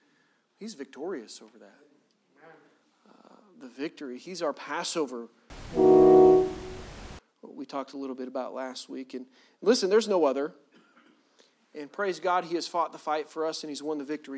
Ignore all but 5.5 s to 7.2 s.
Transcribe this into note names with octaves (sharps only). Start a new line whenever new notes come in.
E3 A#3 D#4 F#4